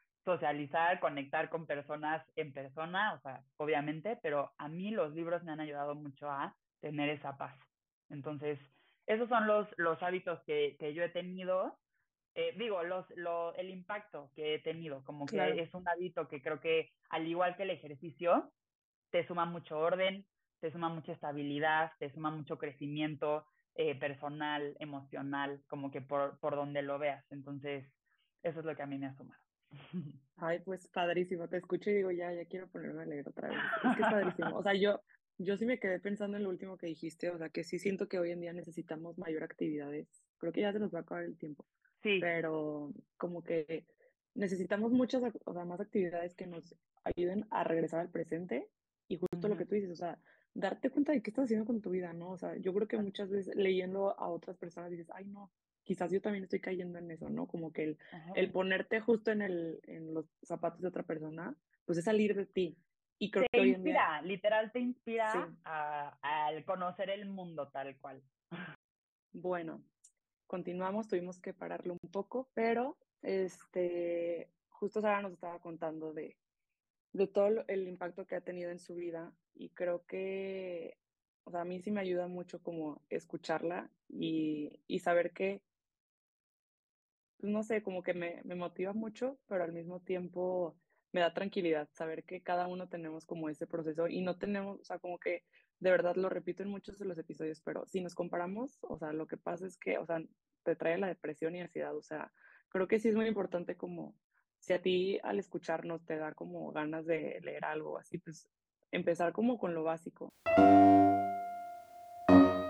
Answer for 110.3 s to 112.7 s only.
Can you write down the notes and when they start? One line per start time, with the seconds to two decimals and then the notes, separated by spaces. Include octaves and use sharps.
110.46 E5
110.57 G2 F5
112.28 F#2 D#5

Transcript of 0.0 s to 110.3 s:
socializar, conectar con personas en persona, o sea, obviamente, pero a mí los libros me han ayudado mucho a tener esa paz. Entonces, esos son los, los hábitos que, que yo he tenido. Eh, digo, los, lo, el impacto que he tenido, como que es un hábito que creo que, al igual que el ejercicio, te suma mucho orden, te suma mucha estabilidad, te suma mucho crecimiento eh, personal, emocional, como que por, por donde lo veas. Entonces, eso es lo que a mí me ha sumado. Ay, pues padrísimo, te escucho y digo, ya, ya quiero ponerme a leer otra vez. Es que es padrísimo. O sea, yo, yo sí me quedé pensando en lo último que dijiste, o sea, que sí siento que hoy en día necesitamos mayor actividades. Creo que ya se nos va a acabar el tiempo. Sí. Pero como que necesitamos muchas, o sea, más actividades que nos ayuden a regresar al presente y justo lo que tú dices, o sea, darte cuenta de qué estás haciendo con tu vida, ¿no? O sea, yo creo que muchas veces leyendo a otras personas dices, ay, no, quizás yo también estoy cayendo en eso, ¿no? Como que el, el ponerte justo en, el, en los zapatos de otra persona, pues es salir de ti. Y creo te que inspira, literal te inspira al conocer el mundo tal cual. Bueno, continuamos, tuvimos que pararlo un poco, pero este, justo Sara nos estaba contando de, de todo el impacto que ha tenido en su vida y creo que, o sea, a mí sí me ayuda mucho como escucharla y, y saber que pues, no sé, como que me, me motiva mucho, pero al mismo tiempo me da tranquilidad saber que cada uno tenemos como ese proceso y no tenemos, o sea, como que de verdad lo repito en muchos de los episodios, pero si nos comparamos, o sea, lo que pasa es que, o sea, te trae la depresión y ansiedad, o sea, creo que sí es muy importante como si a ti al escucharnos te da como ganas de leer algo así, pues empezar como con lo básico.